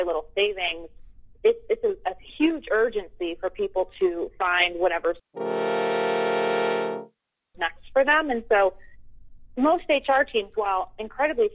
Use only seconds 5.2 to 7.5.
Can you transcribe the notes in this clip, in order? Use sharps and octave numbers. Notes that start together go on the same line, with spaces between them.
C#3 F3 A3 G4 A#4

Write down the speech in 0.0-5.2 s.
little savings it, it's a, a huge urgency for people to find whatever's